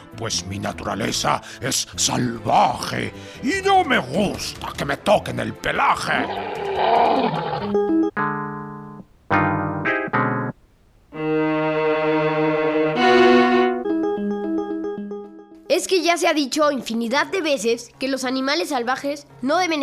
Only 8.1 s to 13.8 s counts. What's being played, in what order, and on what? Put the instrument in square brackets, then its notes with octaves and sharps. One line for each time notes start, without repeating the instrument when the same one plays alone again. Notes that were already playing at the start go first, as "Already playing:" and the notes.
[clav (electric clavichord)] D3 G#3
G2 D3 D#3 G3 D#4 F4
D#4 E4 G4 G#4 C5 D#5
B2 D3 G#3 C4 C#4
[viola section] D#3
B3 F4 F#4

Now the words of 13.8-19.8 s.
Es que ya se ha dicho infinidad de veces que los animales salvajes no deben